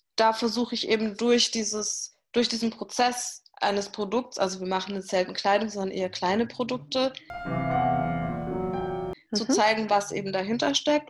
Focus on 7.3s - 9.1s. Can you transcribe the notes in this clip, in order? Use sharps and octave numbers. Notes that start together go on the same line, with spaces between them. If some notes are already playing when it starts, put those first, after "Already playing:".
Already playing: F5
C3 E3
E2 F#5
C3 E3
A#2
F#3
A#2 G5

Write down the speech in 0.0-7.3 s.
da versuche ich eben durch dieses, durch diesen Prozess eines Produkts, also wir machen nicht selten Kleidung, sondern eher kleine Produkte,